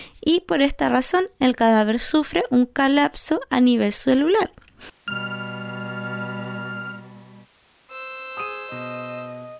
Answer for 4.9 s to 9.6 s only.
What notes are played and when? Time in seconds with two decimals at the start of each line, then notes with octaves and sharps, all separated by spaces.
5.08 B2 G3 F6
7.90 C5 E6
8.37 G#4 D#6 D#7
8.72 B2 D#5